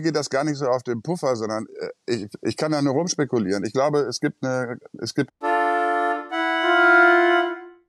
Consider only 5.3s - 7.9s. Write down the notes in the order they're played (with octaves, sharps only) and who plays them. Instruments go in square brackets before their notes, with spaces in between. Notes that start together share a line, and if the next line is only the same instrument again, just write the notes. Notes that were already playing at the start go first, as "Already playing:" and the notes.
[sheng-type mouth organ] D4 F4 A4
E4 F#5
[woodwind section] F4